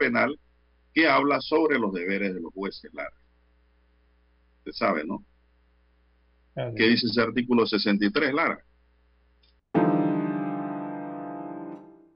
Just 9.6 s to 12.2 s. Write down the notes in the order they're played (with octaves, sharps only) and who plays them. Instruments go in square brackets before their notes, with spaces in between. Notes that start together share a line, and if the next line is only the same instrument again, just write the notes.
[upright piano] D3 E3 F3 G3 D#4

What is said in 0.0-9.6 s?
Penal que habla sobre los deberes de los jueces, Lara. Usted sabe, ¿no? ¿Qué dice ese artículo 63, Lara?